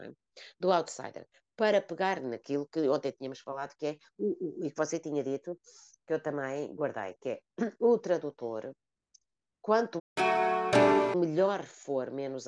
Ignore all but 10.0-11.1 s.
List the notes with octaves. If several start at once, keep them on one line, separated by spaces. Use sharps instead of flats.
F#3 A3 F#4
G3 A3 D4 G#4